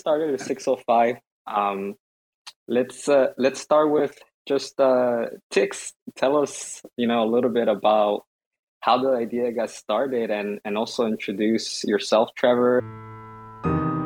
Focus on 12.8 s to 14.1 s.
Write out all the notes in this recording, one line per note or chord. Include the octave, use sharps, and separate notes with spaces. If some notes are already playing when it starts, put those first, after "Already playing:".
Already playing: A2
E2 C3 D#3 D#6